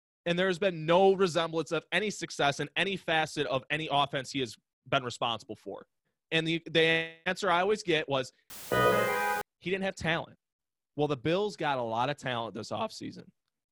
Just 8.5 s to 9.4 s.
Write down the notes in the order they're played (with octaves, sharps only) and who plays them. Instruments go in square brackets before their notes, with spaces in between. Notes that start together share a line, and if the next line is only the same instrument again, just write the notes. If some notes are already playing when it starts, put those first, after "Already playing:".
[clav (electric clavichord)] B1 [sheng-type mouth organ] B4 D#5 B5
[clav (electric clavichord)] G#3 [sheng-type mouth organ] C5
[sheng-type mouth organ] G#4 B4 G5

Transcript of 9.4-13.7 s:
he didn't have talent. Well, the Bills got a lot of talent this offseason.